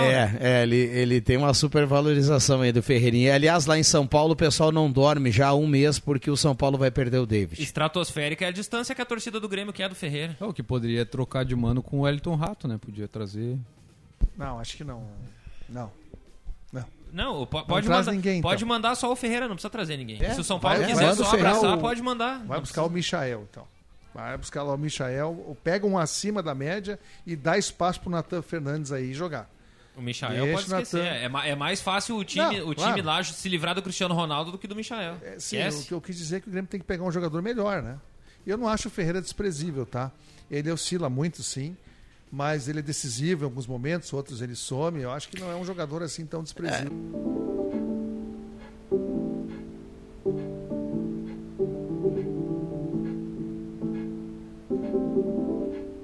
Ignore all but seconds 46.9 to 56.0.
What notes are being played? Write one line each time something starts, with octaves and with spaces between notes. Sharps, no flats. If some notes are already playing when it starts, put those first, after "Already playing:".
Already playing: E3 A3
A3 D4
C4 E4
E4 A4
D4 G4
D4 G4
A3 D4
A3 D4
G3 C4
C4
E3 A3
D3 G3
A3 D4
E3 A3
D3 G3
D3
E3
D3 G3
D3 G3
D3
E3
E3
E3
D3
E3
E3 A3
E3 A3
E3 A3
G3 C4
A3 D4
G3 C4
E3 A3
G3 C4
A3 D4
C4 E4
E4 A4
D4 G4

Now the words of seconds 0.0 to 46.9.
né? É, é ele, ele tem uma supervalorização aí do Ferreirinha. Aliás, lá em São Paulo o pessoal não dorme já há um mês porque o São Paulo vai perder o David. Estratosférica é a distância que a torcida do Grêmio quer do Ferreira. É o que poderia trocar de mano com o Wellington Rato, né? Podia trazer. Não, acho que não. Não. Não, po- Não pode, traz mandar, ninguém, então. pode mandar só o Ferreira, não precisa trazer ninguém. É, Se o São Paulo vai- quiser só abraçar, o- pode mandar. Vai Não buscar o Michael, então. Vai buscar lá o Michael, pega um acima da média e dá espaço pro Natan Fernandes aí jogar. O Michael Deixa pode esquecer. É, é mais fácil o time, Não, o time claro. lá se livrar do Cristiano Ronaldo do que do Michael. Sim, Esquece. o que eu quis dizer é que o Grêmio tem que pegar um jogador melhor, né? E eu não acho o Ferreira desprezível, tá? Ele oscila muito, sim, mas ele é decisivo em alguns momentos, outros ele some. Eu acho que não é um jogador assim tão desprezível.